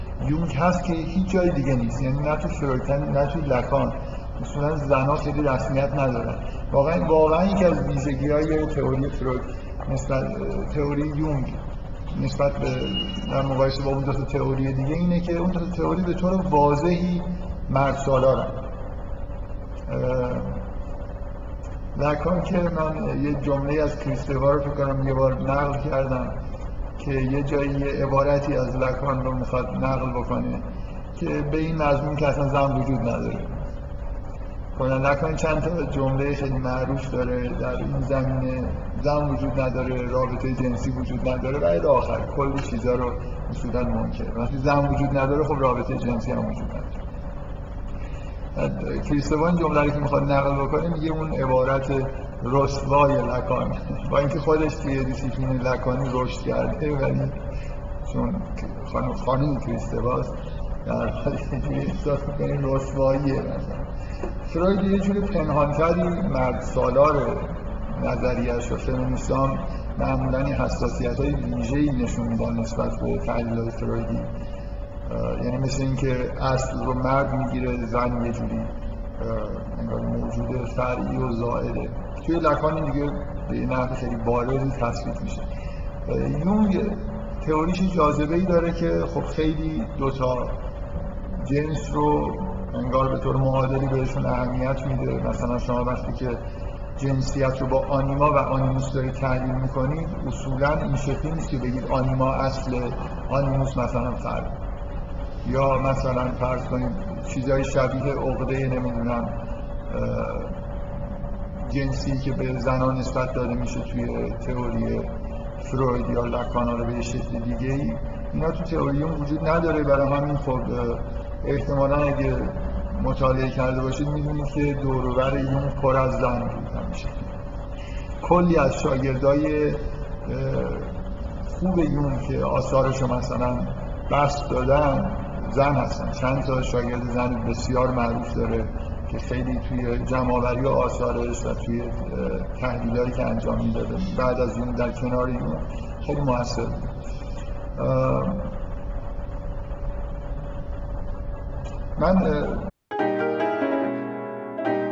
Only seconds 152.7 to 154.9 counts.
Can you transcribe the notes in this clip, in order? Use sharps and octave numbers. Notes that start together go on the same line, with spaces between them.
G#4
A#2 G3 D#4 G4
G4 A#4
E4 G#4
C#4 E4
C#4 E4
B2 G#3
E4
A#2 G3 D#4 G4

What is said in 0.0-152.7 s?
یونگ هست که هیچ جای دیگه نیست. یعنی نه تو فرویتن نه تو لکان. اصولا زنها خیلی رسمیت ندارن. واقعا واقعا یکی از ویژگی های تئوری فروید نسبت تئوری یونگ نسبت به در مقایسه با اون تئوری دیگه اینه که اون تئوری به طور واضحی مرد سالارن لکان که من یه جمله از کریستوا رو فکر کنم یه بار نقل کردم. که یه جایی عبارتی از لکان رو می‌خواد نقل بکنه که به این مضمون که اصلا زن وجود نداره. کنن نکن چند تا جمله خیلی معروف داره در این زمینه. زن وجود نداره رابطه جنسی وجود نداره و آخر کلی چیزا رو اصولا منکر. وقتی زن وجود نداره خب رابطه جنسی هم وجود نداره. کریستوان جمله که می‌خواد نقل بکنه میگه اون عبارت رسوای لکان با اینکه خودش توی دیسیپلین لکانی رشد کرده ولی چون خانم خانم کریستواست در حال احساس می‌کنه رسواییه مثلا. فروید یه جوری پنهانتری مرد سالار نظریش و فمینیستان معمولا حساسیت های ویژه نشون میدن نسبت به تحلیل های فرویدی یعنی مثل اینکه اصل رو مرد می‌گیره زن یه جوری انگار موجود فرعی و زائده. توی لکان دیگه به نحو خیلی بارزی تثبیت میشه. یونگ تئوریش جاذبه ای داره که خب خیلی دوتا جنس رو انگار به طور معادلی بهشون اهمیت میده. مثلا شما وقتی که جنسیت رو با آنیما و آنیموس دارید تحلیل می‌کنید اصولا این شکلی نیست که بگید آنیما اصل آنیموس مثلا فرد. یا مثلا فرض کنید چیزهای شبیه عقده نمی‌دونم جنسی که به زنان نسبت داده میشه توی تئوری فروید یا لکانا رو به شکل دیگه ای اینا تو تئوری وجود نداره. برای همین خب احتمالا اگه مطالعه کرده باشید می‌دونید که دوروبر یون پر از زن بود کلی از شاگردای خوب یون که آثارش رو مثلا بست دادن زن هستن. چند تا شاگرد زن بسیار معروف داره. که خیلی توی جمعآوری و آثارش و توی تحلیلایی که انجام می‌داده بعد از اون در کنار یون خیلی موثر من